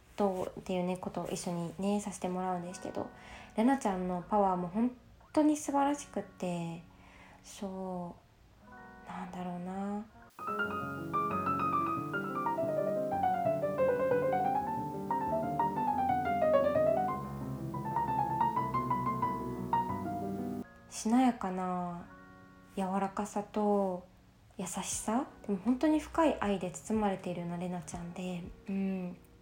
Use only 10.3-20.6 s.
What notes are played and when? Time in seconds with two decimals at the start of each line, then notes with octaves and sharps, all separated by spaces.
10.39 D#6
10.47 G#3 E6
10.59 F6
10.64 F#2
10.70 D#6
10.81 C#3
10.97 E3
11.14 G#3 D6
11.30 F#2 D#6
11.46 C#3 E6
11.59 E3 D#6
11.73 D6
11.80 E4
11.86 D#6
11.97 D3
12.13 G3 F6
12.24 E6
12.30 C4
12.35 D6
12.46 E4 A#5
12.58 E5
12.63 D3
12.68 D#5
12.77 G3 D5
12.87 D#5
12.96 C4
13.11 F#2 G5
13.23 F#5
13.29 F#2
13.34 F5
13.45 D3 E5
13.62 G3 D5
13.78 F#2 C5
13.88 B4
13.95 F#2 C5
14.11 D3 B4
14.22 C5
14.28 G3 F#5
14.40 F#5
14.44 C4 G5
14.55 G#5
14.60 D#2
14.67 A5
14.77 D3
14.93 G3
15.10 C4 A#5
15.21 A5
15.27 D#2
15.32 E5
15.42 D3 F5
15.59 G3 A#5
15.75 B3 A5
15.87 G#5
15.93 F2
15.98 G5
16.09 D3 F#5
16.25 G3 F5
16.42 B3 D#5
16.53 C#5
16.59 F2
16.64 D5
16.75 D3 D#5
16.86 E5
16.92 G3
16.97 F#5
17.08 C#2 C6
17.24 C#2
17.41 C3
17.58 E3
17.74 C#2 B5
17.85 A5
17.91 C#2
17.96 A#5
18.08 C3 A5
18.18 G#5
18.24 E3
18.30 A5
18.40 A3 A#5
18.56 C2 B5
18.73 B2 C6
18.90 F#3 B5
19.06 A3 C6
19.22 C2 B5
19.40 B2
19.56 F#3
19.72 B3 A#5
19.89 G2 B5
20.05 D#3 F5
20.22 G3
20.38 B3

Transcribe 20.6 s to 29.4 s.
しなやかな柔らかさと優しさ。でも本当に深い愛で包まれているようなれなちゃんで。うん。